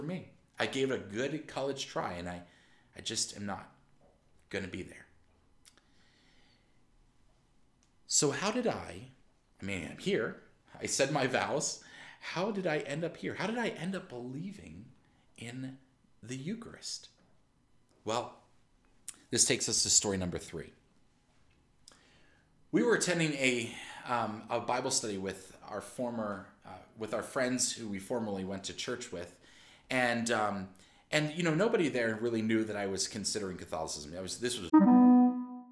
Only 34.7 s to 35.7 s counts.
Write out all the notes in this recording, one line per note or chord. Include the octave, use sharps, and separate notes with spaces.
D#4
G3
B3